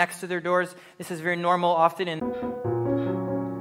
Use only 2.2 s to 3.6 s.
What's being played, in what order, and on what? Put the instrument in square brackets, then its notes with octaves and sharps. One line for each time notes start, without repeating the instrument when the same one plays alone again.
[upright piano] B3
B3
A#2
C#4
F#3
C#4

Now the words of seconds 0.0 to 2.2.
next to their doors. This is very normal, often in